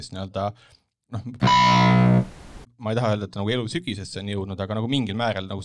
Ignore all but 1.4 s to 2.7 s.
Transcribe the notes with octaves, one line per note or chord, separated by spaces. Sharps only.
B1 B5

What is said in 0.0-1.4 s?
kes nii-öelda noh,